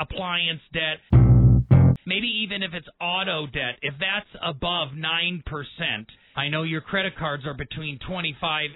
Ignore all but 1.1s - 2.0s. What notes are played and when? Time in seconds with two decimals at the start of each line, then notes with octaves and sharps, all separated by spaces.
1.12 B1 A2 C3
1.71 F1 F#2 C3